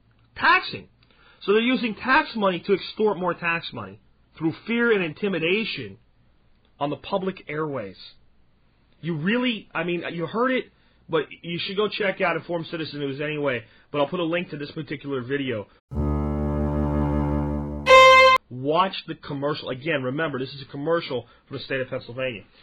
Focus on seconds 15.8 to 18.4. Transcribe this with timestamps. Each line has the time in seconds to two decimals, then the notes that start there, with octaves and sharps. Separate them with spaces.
15.94 D2
17.87 C5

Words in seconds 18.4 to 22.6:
Watch the commercial. Again, remember, this is a commercial from the state of Pennsylvania.